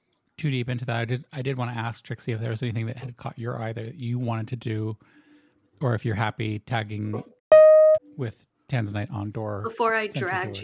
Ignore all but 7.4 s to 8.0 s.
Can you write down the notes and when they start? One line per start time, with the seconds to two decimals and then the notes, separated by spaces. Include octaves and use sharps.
7.52 D#5